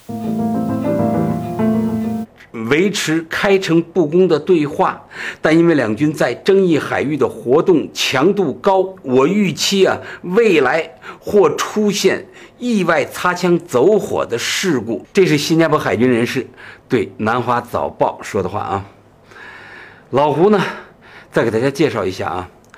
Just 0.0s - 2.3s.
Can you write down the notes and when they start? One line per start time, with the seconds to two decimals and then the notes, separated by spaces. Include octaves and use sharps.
0.09 A2 A#3
0.24 E3 G3 A3
0.39 A2 A#3
0.54 E3 G3 C4
0.69 A2 C4
0.84 E3 G3 D4
0.99 A2 A#3
1.14 E3 G3
1.29 A#2
1.44 F3
1.59 A#2 A3
1.74 F3 A#3
1.89 A2 A3
2.04 G3 A#3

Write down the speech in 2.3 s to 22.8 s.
维持开诚布公的对话，但因为两军在争议海域的活动强度高，我预期啊，未来或出现意外擦枪走火的事故。这是新加坡海军人士对《南华早报》说的话啊。老胡呢，再给大家介绍一下啊。